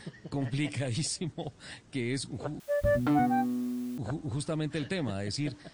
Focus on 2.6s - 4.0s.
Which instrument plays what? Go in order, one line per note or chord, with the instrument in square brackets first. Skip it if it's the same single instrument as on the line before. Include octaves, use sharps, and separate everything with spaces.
[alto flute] D5
[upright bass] A2 [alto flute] D5
[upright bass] B2
D3
[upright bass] B2 [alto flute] F#5
[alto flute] G5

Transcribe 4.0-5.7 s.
justamente el tema, es decir,